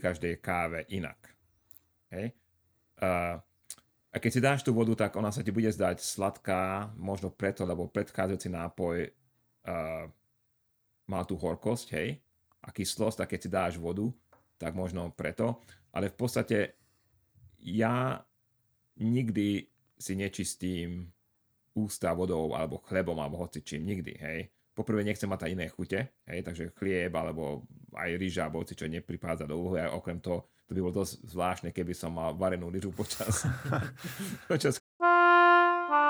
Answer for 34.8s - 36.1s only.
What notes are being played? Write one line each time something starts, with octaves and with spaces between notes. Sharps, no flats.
F4
D4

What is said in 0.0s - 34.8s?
každej káve inak. Okay? Uh, a keď si dáš tú vodu, tak ona sa ti bude zdať sladká, možno preto, lebo predchádzajúci nápoj uh, mal tú horkosť, hej, a kyslosť, a keď si dáš vodu, tak možno preto ale v podstate ja nikdy si nečistím ústa vodou alebo chlebom alebo hoci čím, nikdy, hej. Poprvé nechcem mať aj iné chute, hej, takže chlieb alebo aj rýža alebo hoci čo nepripádza do a okrem toho to by bolo dosť zvláštne, keby som mal varenú rýžu počas, počas